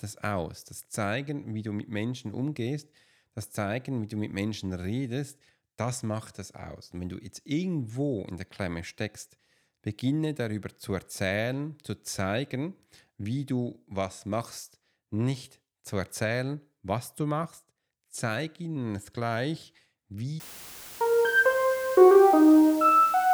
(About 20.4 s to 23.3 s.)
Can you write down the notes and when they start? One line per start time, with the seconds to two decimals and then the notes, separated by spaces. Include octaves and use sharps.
21.01 A#4
21.25 G6
21.46 C5
21.97 F#4
22.11 G4
22.33 D#4
22.81 E6
23.14 F#5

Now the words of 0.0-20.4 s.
es aus. Das Zeigen, wie du mit Menschen umgehst, das Zeigen, wie du mit Menschen redest, das macht es aus. Und wenn du jetzt irgendwo in der Klemme steckst, beginne darüber zu erzählen, zu zeigen, wie du was machst. Nicht zu erzählen, was du machst, zeig ihnen es gleich, wie